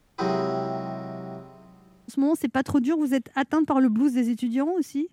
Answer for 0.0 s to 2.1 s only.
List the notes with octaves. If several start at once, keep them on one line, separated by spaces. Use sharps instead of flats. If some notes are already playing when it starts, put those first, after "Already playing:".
C3 D#3 F#3 G#3 E4 G4